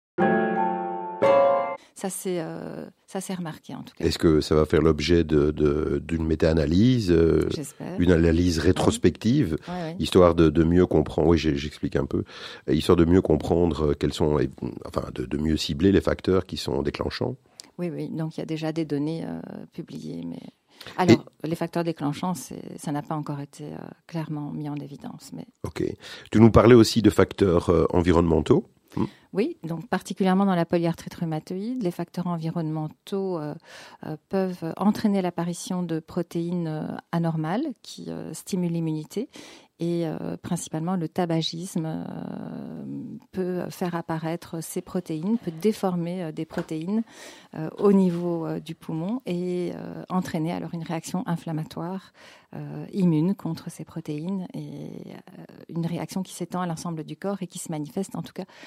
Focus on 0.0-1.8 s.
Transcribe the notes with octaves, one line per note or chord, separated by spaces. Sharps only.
F3 F#3 A3 F4 G5 G#6
G5 A5
A#3 C4 C5 C#5 F5 A5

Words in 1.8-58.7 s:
ça s'est euh, ça s'est remarqué en tout cas. Est-ce que ça va faire l'objet d'une de, méta-analyse, une analyse rétrospective, histoire de, mieux comprendre. Oui, j'explique un peu, histoire de mieux comprendre quels sont, enfin, de mieux cibler les facteurs qui sont déclenchants. Oui, oui. Donc il y a déjà des données euh, publiées, mais alors les facteurs déclenchants, ça n'a pas encore été euh, clairement mis en évidence. Mais ok. Tu nous parlais aussi de facteurs euh, environnementaux. Hmm. Oui, donc particulièrement dans la polyarthrite rhumatoïde, les facteurs environnementaux peuvent entraîner l'apparition de protéines anormales qui stimulent l'immunité et euh, principalement le tabagisme euh, peut faire apparaître ces protéines, peut déformer euh, des protéines au niveau du poumon et entraîner alors une réaction inflammatoire immune contre ces protéines et une réaction qui s'étend à l'ensemble du corps et qui se manifeste en tout cas